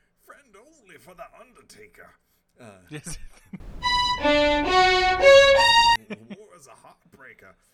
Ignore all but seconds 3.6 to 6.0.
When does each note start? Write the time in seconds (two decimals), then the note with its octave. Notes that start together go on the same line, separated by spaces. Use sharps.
3.84 B5
4.21 D4
4.66 F#4
5.22 C#5
5.57 A#5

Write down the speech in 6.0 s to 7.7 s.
war is a heartbreaker.